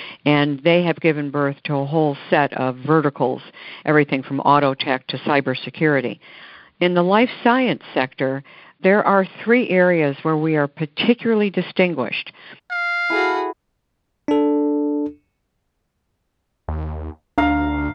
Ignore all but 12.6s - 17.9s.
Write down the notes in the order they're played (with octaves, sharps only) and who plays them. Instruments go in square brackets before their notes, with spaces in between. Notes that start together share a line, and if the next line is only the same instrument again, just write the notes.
[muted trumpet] F5
[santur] E4 A4 [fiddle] F#4 G#4
[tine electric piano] D4 A4
[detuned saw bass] D#2
[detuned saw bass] D2 [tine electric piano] D4 [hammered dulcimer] F5 A#5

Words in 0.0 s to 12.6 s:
And they have given birth to a whole set of verticals, everything from auto tech to cybersecurity. In the life science sector, there are three areas where we are particularly distinguished